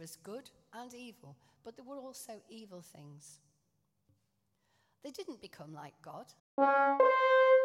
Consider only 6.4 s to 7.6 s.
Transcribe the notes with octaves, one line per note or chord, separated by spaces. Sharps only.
C#4
C5